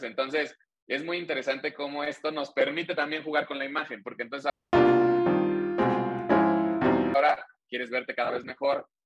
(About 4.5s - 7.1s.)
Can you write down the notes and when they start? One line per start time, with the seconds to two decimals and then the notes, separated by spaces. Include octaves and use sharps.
4.73 C2 B2 G3 A#3 D4 F4
5.26 G2 D#3 G3 C4
5.78 C2 B2 G#3 C4
6.29 G#2 F3 G#3 C#4 E4
6.81 E2 B2 G3 C4 D#4